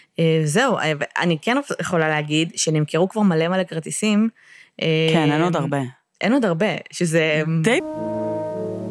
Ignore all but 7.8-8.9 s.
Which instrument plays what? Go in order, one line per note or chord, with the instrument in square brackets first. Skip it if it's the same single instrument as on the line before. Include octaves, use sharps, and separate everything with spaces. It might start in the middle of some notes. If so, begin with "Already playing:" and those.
Already playing: [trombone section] D#4
A2 E3 A3
A2 F#3 A3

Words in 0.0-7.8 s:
זהו, אני כן יכולה להגיד שנמכרו כבר מלא מלא כרטיסים. כן, אין עוד הרבה. אין עוד הרבה, שזה די